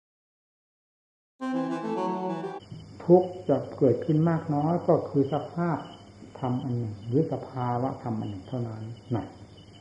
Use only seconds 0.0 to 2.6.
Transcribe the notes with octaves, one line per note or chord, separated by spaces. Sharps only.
C4
E3
E3
A3
F#3
F#3
E3
G4